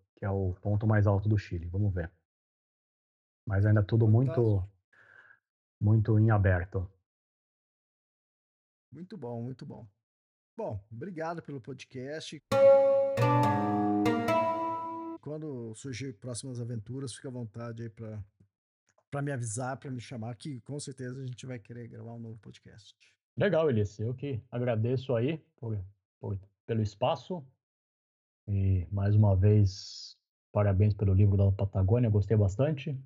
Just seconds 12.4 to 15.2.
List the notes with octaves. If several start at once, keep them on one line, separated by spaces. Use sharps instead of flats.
C#4
B2 D4
G#2
A#3
E4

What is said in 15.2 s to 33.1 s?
Quando surgir próximas aventuras, fica à vontade aí para para me avisar, para me chamar, que com certeza a gente vai querer gravar um novo podcast. Legal, Elias. Eu que agradeço aí por, por, pelo espaço. E mais uma vez, parabéns pelo livro da Patagônia, gostei bastante.